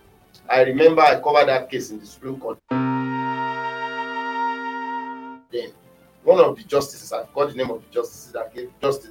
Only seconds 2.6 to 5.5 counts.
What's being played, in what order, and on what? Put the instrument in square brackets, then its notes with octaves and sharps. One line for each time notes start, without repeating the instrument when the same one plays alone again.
[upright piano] C3 [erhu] A#4 [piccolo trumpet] A#5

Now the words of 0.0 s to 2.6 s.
I remember I covered that case in the Supreme Court